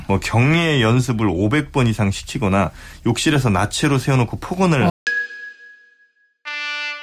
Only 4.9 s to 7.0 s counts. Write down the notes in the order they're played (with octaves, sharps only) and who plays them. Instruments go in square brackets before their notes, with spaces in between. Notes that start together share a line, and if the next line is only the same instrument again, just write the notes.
[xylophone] G#6
[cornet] D4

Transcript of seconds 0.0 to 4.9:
뭐 경례 연습을 500번 이상 시키거나 욕실에서 나체로 세워놓고 폭언을 어.